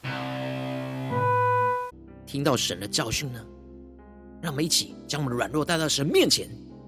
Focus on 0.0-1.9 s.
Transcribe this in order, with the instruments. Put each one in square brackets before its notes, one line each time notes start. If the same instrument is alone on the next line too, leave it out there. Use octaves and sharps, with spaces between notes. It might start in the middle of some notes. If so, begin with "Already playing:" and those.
[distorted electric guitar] C2
[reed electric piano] A2 [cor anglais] B4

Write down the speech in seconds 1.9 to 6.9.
听到神的教训呢？让我们一起将我们的软弱带到神面前，